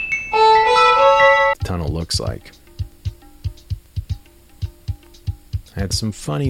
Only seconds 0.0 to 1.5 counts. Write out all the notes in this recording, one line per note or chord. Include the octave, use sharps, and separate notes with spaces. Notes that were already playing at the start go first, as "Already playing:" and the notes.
Already playing: E7
C#7
A4 A5
B6
B4
E6
C#5 A5
B6